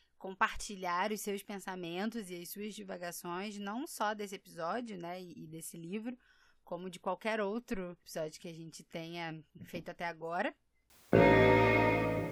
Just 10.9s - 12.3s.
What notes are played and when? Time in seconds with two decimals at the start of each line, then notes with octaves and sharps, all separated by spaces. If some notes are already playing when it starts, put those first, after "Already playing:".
11.13 A1 A#3 D4 D#4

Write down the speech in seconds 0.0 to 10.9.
compartilhar os seus pensamentos e as suas divagações, não só desse episódio, né, e desse livro, como de qualquer outro episódio que a gente tenha feito até agora